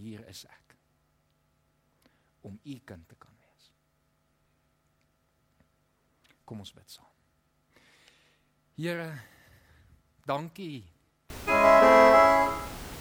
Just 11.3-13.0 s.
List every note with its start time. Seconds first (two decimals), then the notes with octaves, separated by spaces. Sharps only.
11.47 G#3 C#4 E4 G#4 G#5
11.63 E5
11.80 A3 C4 E4 G#4
12.12 C#4 E4 G#4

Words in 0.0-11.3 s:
hier is ek om u kind te kan wees. Kom ons bid saam. Here, dankie